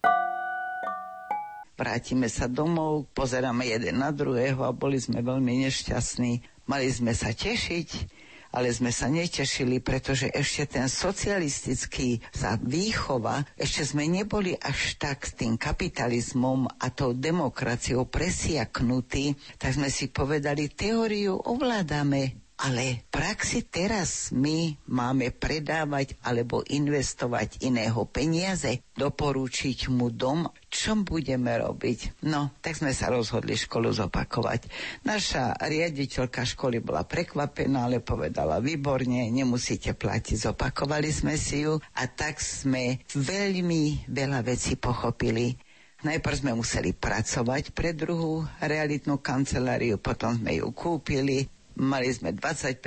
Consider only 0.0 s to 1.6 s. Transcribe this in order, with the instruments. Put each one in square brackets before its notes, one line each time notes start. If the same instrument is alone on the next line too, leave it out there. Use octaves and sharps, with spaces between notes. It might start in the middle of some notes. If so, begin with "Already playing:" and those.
[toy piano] F5 D6 [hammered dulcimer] F#5
[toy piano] E5 D6
G#5